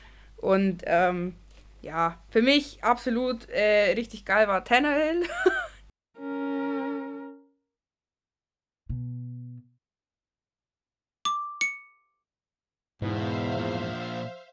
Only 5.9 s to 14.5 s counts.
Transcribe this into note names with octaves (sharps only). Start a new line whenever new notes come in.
C#4 A#4
B2
D6
C#7
E2 G#2 B2 C5 E5 F5
A#2 F3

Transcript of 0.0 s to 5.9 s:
Und ähm, ja, für mich absolut äh, richtig geil war Tannehill.